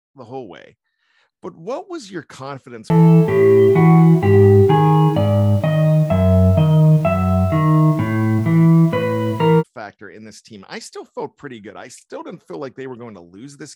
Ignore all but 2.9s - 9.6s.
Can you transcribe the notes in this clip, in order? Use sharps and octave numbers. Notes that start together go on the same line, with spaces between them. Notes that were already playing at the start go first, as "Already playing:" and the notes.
Already playing: E3 A4
A2 G4
E3 F#4
G#2 G4
D#3 G#4
G#2 D5
D#3 D#5
F#2 E5
D#3 D#5
F#2 E5
D#3
A2
E3
A2 B4
E3 A#4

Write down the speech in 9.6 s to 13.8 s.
factor in this team? I still felt pretty good. I still didn't feel like they were going to lose this